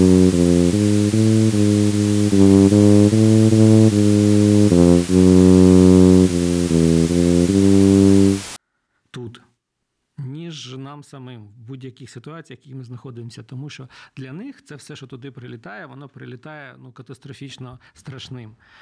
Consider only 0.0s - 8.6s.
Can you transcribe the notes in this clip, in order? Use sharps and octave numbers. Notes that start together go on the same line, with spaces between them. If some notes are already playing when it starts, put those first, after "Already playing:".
Already playing: F#2
F2
G#2
A2
G#2
G#2
G2
G#2
A2
A2
G#2
F2
F#2
F2
E2
F2
G2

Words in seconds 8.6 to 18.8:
тут, ніж нам самим в будь-яких ситуаціях, яких ми знаходимося. Тому що для них це все, що туди прилітає, воно прилітає ну, катастрофічно страшним.